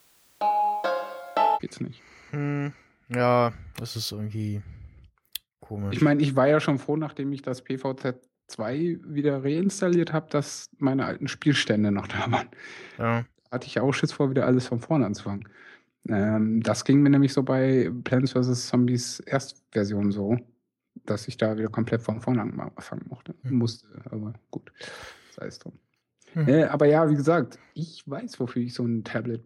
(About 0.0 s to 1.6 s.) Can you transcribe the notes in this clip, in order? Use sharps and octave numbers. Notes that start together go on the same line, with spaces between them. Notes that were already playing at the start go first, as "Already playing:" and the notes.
G#3
C5 C#5 F5
G#3 A4 E5